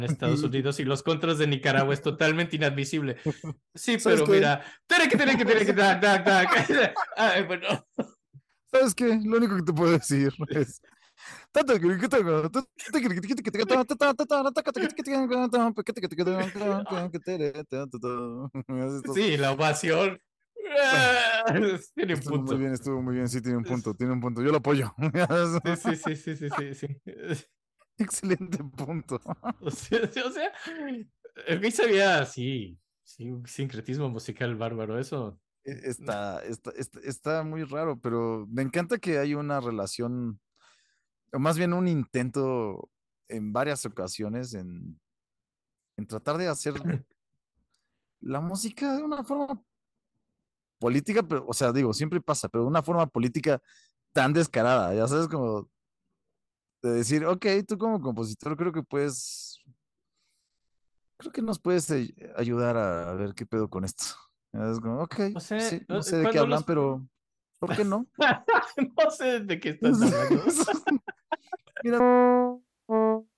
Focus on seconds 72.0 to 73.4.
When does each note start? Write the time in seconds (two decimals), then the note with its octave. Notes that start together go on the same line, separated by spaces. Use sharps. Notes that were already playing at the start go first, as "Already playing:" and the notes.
Already playing: B3
72.90 A3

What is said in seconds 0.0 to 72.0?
Estados Unidos y los contras de Nicaragua es totalmente inadmisible. Sí, pero mira, tiene que, tiene que, tiene que, Ay, bueno. ¿Sabes qué? Lo único que te puedo decir es Sí, la ovación. Tiene un punto. Muy bien, estuvo muy bien, sí, tiene un punto, tiene un punto. Yo lo apoyo. Sí, sí, sí, sí, sí, sí. Excelente punto. O sea, o sea el güey sabía así, sí, un sincretismo musical bárbaro, eso. Está, está, está, está muy raro, pero me encanta que hay una relación o más bien un intento en varias ocasiones en, en tratar de hacer la música de una forma política, pero, o sea, digo, siempre pasa, pero de una forma política tan descarada, ya sabes, como de decir, ok, tú como compositor creo que puedes, creo que nos puedes eh, ayudar a ver qué pedo con esto. Es como, ok, no sé de qué hablan, pero ¿por qué no? no sé de qué estás hablando. Mira,